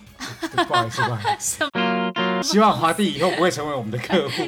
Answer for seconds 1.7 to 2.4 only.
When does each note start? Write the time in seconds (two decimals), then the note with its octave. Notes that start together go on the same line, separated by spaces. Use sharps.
1.75 F#3 A#3 F4
2.16 F#3 A#3 F4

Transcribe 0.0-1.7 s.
不好意思，不好意思？